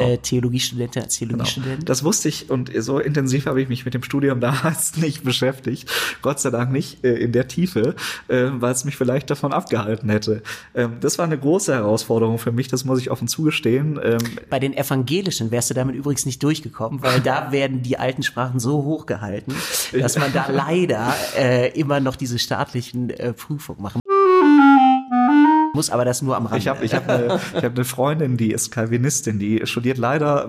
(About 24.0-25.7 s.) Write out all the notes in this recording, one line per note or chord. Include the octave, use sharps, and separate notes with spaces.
G4
F#4
D4
C#4
C4
B3
D4
D#4